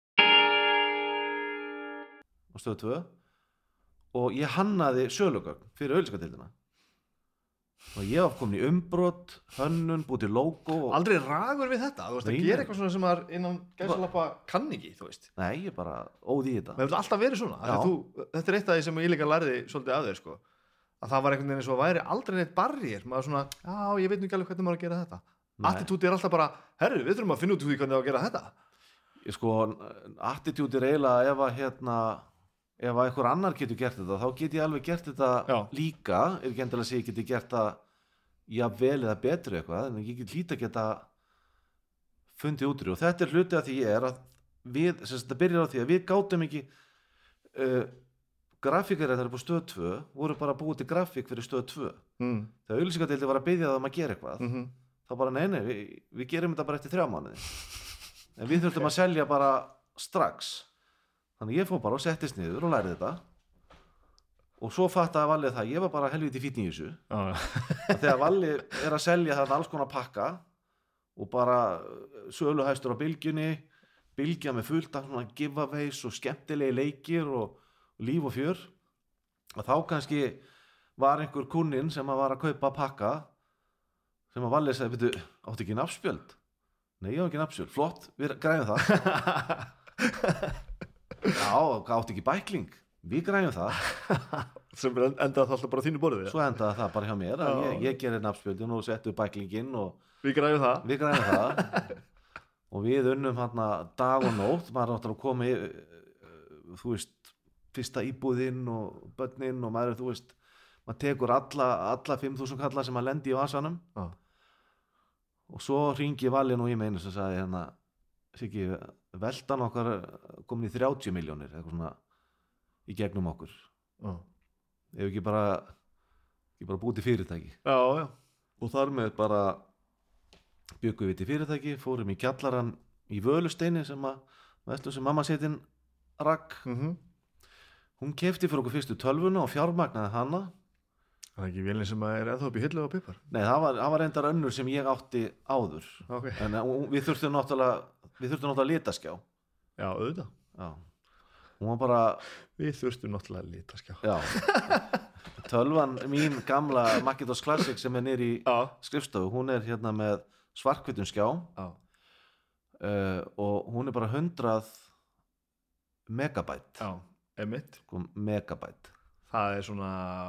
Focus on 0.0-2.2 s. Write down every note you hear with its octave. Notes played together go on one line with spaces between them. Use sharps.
D4 G#4 A#4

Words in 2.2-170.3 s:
á stöð 2 og ég hannaði sölugögn fyrir auðlýskatildina og ég var komin í umbrot hönnun, búið til logo og... aldrei ragur við þetta? Þú veist að gera eitthvað svona sem maður innan gæsalappa kann ekki, þú veist? Nei, ég bara óði í þetta. Mér hefur alltaf verið svona af því Já. þú, Þetta er eitt af því sem ég líka lærði svolítið af þér sko. Að það var einhvern veginn svo að væri aldrei neitt barriér. Maður svona, já ég veit nú ekki alveg hvernig maður að gera þetta. Attitúti er alltaf bara, herru við þurfum að finna út úr því hvernig á að gera þetta. Ég sko, attitúti er eiginlega ef að hérna ef að einhver annar getur gert þetta þá get ég alveg gert þetta Já. líka. Er ekki endilega að segja ég geti gert það jafnvel eða betri eitthvað en ég get lítið að geta fundið útri og þetta er hluti af því er að við, sem að uh, grafíkar þetta er på stöð 2 voru bara búið til grafík fyrir stöð 2 mm. þegar auðlýsingadeildi var að byggja það um að gera eitthvað Mm þá bara nei, nei, við, við gerum þetta bara eftir þrjá mánuði. En við þurftum að selja bara strax. Þannig ég fór bara og settist niður og lærði þetta. Og svo fattaði Valli það, ég var bara helviti fítn í þessu. Að þegar Valli er að selja þarna alls konar pakka og bara uh, söluhæstur á bylgjunni bylgja með fullt af svona giveaways og skemmtilegi leikir og líf og fjör og þá kannski var einhver kunnin sem að var að kaupa pakka sem að Valli sagði, veitu, áttu ekki nafnspjöld? Nei, ég á ekki nafnspjöld, flott, við græfum það. Já, áttu ekki bækling? Við græfum það. Sem er endað alltaf bara þínu borðið Svo endaði það bara hjá mér að ég, ég gerir nafnspjöldin og settu bæklingin og við græðum það? Við græðum það. Og við unnum hann dag og nótt maður áttur að koma í, uh, þú veist, fyrsta íbúðinn og börnin og maður, þú veist maður tekur alla, alla 5.000 kalla sem maður lendi í vasanum. Já. og svo ringi Valli nú í mig einu sem sagði hérna Siggi, veldan okkar komin í 30 miljónir eitthvað svona í gegnum okkur. Já, ef ekki bara ekki bara búið til fyrirtæki. Já, já. og þar með bara byggum við til fyrirtæki, fórum í kjallaran í völusteini sem að veistu sem mamma setin rakk Mm hún kefti fyrir okkur fyrstu tölvuna og fjármagnaði hana. Það er ekki vélinn sem er eða upp í hillu og pipar nei, það var, það var reyndar önnur sem ég átti áður. Ok, en uh, við þurftum náttúrulega við þurftum náttúrulega litaskjá. Já, auðvitað. Já. hún var bara við þurftum náttúrulega að lita skjá já. Tölvan mín gamla Macintosh Classic sem er nýr í skrifstofu, hún er hérna með svarkvitum skjá. Já, uh, og hún er bara 100 megabæt já, sko, megabæt það er svona